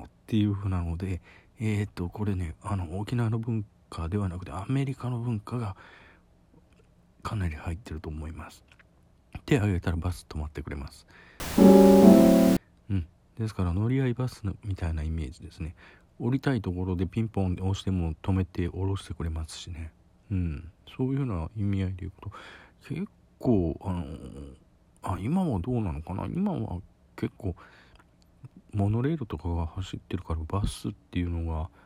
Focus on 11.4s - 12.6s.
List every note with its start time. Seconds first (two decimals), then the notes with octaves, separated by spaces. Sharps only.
11.58 G3 A#3 C#4 F#4 A4
12.01 A2 F#3 A3 C4 E4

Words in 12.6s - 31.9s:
うん。ですから乗り合いバスみたいなイメージですね。降りたいところでピンポンで押しても止めて降ろしてくれますしね。うん。そういうような意味合いで言うと結構あのあ今はどうなのかな。今は結構モノレールとかが走ってるからバスっていうのが